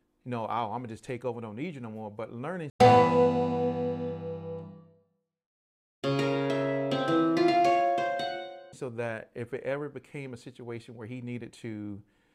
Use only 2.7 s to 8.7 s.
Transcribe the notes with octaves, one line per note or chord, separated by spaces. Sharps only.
G2 E3 B3
C#3
A#4
E5
C4
E3
F4
F5
C#5
C5
F#5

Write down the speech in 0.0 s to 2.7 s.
you know, oh, I'm gonna just take over, don't need you no more, but learning